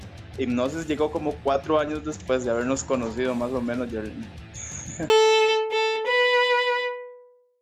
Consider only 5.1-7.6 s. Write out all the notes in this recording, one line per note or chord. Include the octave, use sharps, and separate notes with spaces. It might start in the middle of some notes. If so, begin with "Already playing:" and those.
Already playing: A4
A4
B4